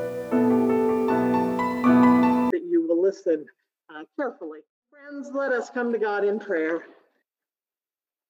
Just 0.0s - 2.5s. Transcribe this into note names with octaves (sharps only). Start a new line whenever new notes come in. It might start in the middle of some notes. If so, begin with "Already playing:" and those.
Already playing: B2 B3 E4 B4 D5
B2 B3 E4 A4
G4
A4
G4
B2 B3 E4 A5
A5
B5
B2 B3 E4 D6
B5
A5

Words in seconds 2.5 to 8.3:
that you will listen uh, carefully. Friends, let us come to God in prayer.